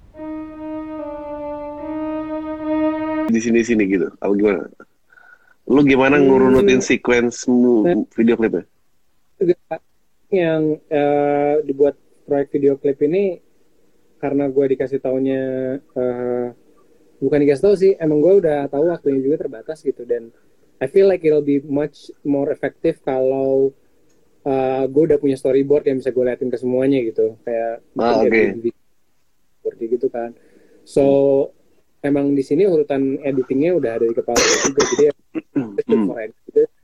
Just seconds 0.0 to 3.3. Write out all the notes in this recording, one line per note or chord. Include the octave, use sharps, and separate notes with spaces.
D#4
D#4
D4
D#4
D#4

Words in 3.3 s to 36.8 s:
di sini sini gitu? Apa gimana? Lu gimana Hmm. ngurunutin sequence mu- video klipnya? yang eh, dibuat proyek video klip ini karena gue dikasih taunya eh, bukan dikasih tahu sih emang gue udah tahu waktunya juga terbatas gitu dan I feel like it'll be much more effective kalau uh, gue udah punya storyboard yang bisa gue liatin ke semuanya gitu. Kayak Ah, video seperti gitu kan. So emang di sini urutan editingnya udah ada di kepala gue juga. Jadi Hmm. for gitu